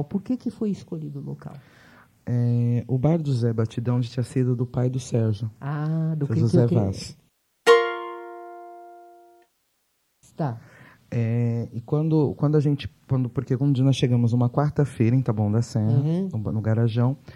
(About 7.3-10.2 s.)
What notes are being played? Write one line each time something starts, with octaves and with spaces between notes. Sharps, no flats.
F4 A#4 C6 C#6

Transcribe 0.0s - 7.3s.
Por que, que foi escolhido o local? É, o bar do Zé Batidão tinha sido do pai do Sérgio. Ah, do Seu que, José que Vaz.